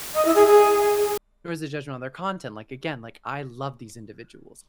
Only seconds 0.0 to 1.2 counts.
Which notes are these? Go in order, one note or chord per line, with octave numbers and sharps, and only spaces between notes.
D#5
E4
G#4
G#4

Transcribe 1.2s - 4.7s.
nor is it a judgment on their content. Like again, like I love these individuals.